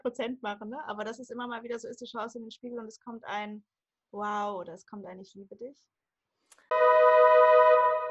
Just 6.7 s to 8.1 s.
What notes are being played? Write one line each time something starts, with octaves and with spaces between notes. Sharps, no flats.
B4 D#5